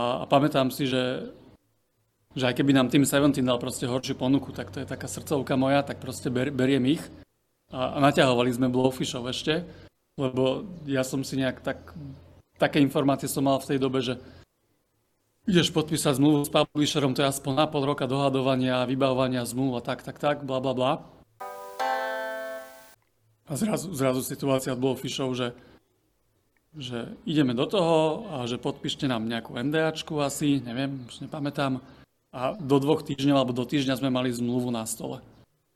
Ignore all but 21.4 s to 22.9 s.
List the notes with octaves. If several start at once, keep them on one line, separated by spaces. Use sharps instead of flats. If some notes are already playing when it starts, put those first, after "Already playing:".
Already playing: G3 B3
A3 C4